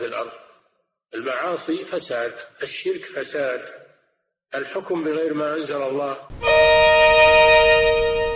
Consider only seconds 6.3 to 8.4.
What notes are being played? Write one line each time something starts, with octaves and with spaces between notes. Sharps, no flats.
A#4 D#5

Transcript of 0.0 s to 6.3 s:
في الأرض. المعاصي فساد الشرك فساد. الحكم بغير ما أنزل الله